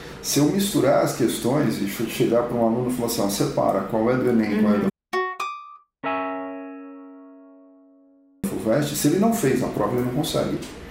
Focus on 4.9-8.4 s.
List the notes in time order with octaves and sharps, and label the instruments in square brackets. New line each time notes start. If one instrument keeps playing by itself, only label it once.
[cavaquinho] F#4
D6 D#6
[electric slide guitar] C#4 A#4 C#5 E5 G#5